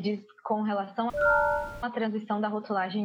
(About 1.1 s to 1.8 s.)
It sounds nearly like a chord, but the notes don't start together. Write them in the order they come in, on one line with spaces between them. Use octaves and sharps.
D5 F#6 F6 A#5 A5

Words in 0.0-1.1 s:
diz com relação